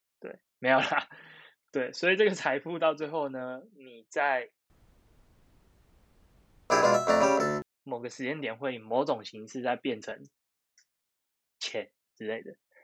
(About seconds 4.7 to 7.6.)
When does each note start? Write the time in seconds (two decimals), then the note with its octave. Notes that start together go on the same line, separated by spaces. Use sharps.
6.70 A#1 D4 E4 G4 G#4
6.82 B2 G#3 D4 F4
6.94 E5
7.07 F2 A3 D4 A#5
7.21 C#3 G3 G4
7.38 D2 A4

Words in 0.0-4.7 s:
对，没有啦。对，所以这个财富到最后呢，你在